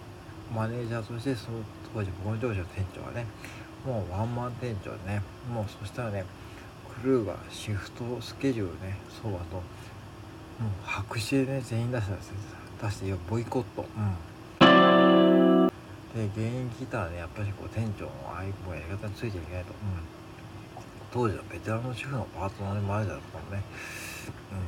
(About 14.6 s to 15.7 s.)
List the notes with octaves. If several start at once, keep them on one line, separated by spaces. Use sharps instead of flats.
F#3 C4 E4 D5